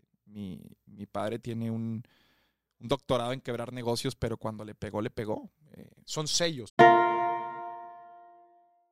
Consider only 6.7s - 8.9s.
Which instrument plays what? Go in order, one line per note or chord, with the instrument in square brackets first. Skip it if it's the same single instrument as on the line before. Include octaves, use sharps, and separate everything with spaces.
[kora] F4 A#4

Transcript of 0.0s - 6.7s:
Mi, mi padre tiene un, un doctorado en quebrar negocios, pero cuando le pegó, le pegó. Eh, son sellos.